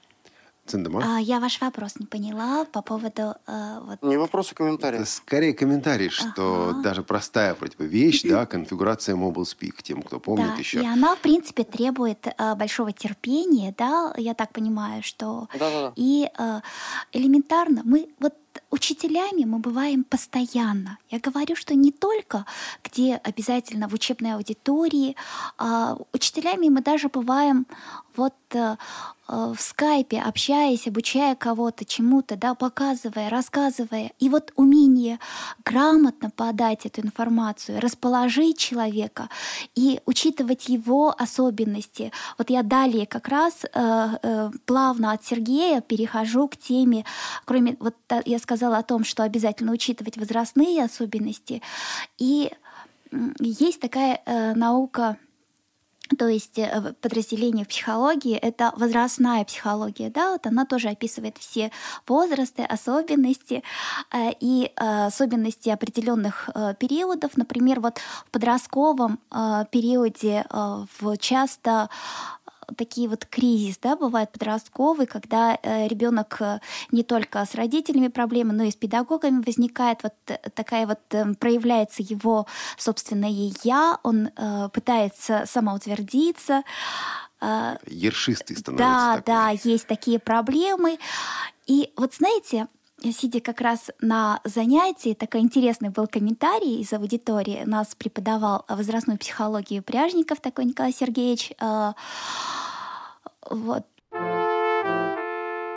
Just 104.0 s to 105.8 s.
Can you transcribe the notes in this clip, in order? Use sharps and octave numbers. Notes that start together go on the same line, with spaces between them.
A2 F3 F4 A4
A2 F3 E4 G4
F4 A4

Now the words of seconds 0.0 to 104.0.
Циндема? А, я ваш вопрос не поняла по поводу... Э, вот... Не вопрос, а комментарий. Это скорее комментарий, что ага. даже простая вроде бы вещь, да, конфигурация Mobile Speak, тем, кто помнит да, еще. и она, в принципе, требует э, большого терпения, да, я так понимаю, что... Да-да-да. И э, элементарно мы вот учителями мы бываем постоянно. Я говорю, что не только где обязательно в учебной аудитории, а учителями мы даже бываем вот э, э, в скайпе, общаясь, обучая кого-то чему-то, да, показывая, рассказывая. И вот умение грамотно подать эту информацию, расположить человека и учитывать его особенности. Вот я далее как раз э, э, плавно от Сергея перехожу к теме, кроме, вот я сказала о том, что обязательно учитывать возрастные особенности. И есть такая э, наука, то есть э, подразделение в психологии– это возрастная психология, да, вот она тоже описывает все возрасты, особенности э, и э, особенности определенных периодов. Например, вот в подростковом периоде часто такие вот кризис, да, бывает подростковый, когда э, ребенок э, не только с родителями проблемы, но и с педагогами возникает вот э, такая вот проявляется его собственное я, он пытается самоутвердиться. Ершистый становится. Да, такой. да, есть такие проблемы. И вот знаете, сидя как раз на занятии, такой интересный был комментарий из аудитории. Нас преподавал возрастную психологию Пряжников, такой Николай Сергеевич. А, вот